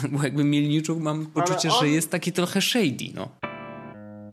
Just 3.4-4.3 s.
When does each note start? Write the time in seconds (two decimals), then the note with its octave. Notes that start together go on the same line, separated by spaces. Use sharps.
3.43 D2 A#2 G3 E4 D5
3.94 G#2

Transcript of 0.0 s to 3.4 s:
bo jakby Mielniczuk mam poczucie, on, że jest taki trochę shady, no.